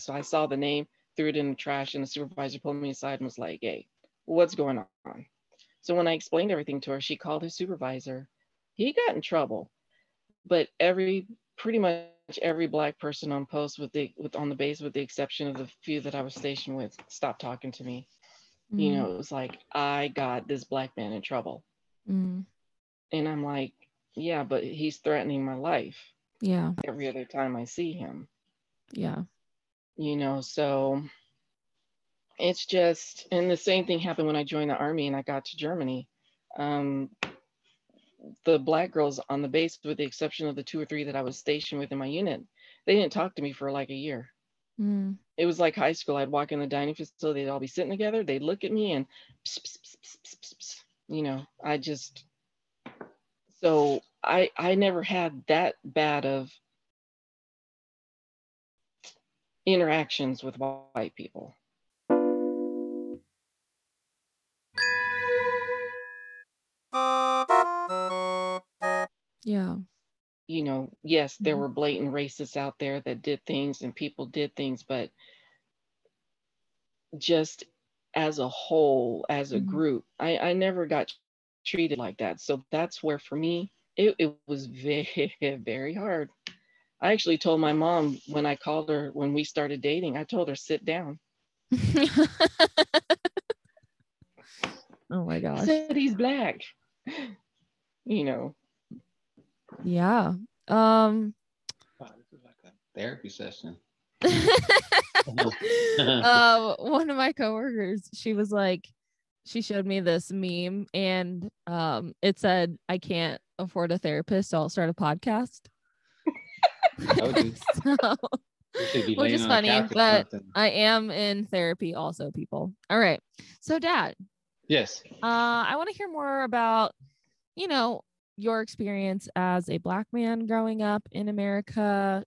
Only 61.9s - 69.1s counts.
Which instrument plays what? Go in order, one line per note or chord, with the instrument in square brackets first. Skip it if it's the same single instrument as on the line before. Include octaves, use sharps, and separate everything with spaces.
[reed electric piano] B3 D4 F4 B4
[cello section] B4 [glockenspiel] G#6 A6 D#7
[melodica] C4 D6 D#6
F4 F#4 A#4 E5
F4
F#3 E6
F#3 C#6
F#3 D#5 G#5